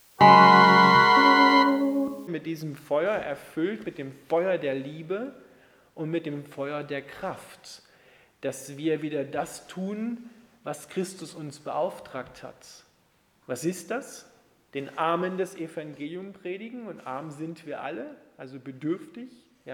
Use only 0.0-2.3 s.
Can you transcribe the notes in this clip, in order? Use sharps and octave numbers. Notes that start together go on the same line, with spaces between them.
C#3 F#3 G#3 F#4 A#4 B5 C6
C#4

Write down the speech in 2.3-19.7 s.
mit diesem Feuer erfüllt, mit dem Feuer der Liebe und mit dem Feuer der Kraft, dass wir wieder das tun, was Christus uns beauftragt hat. Was ist das? den Armen das Evangelium predigen und arm sind wir alle, also bedürftig. Wir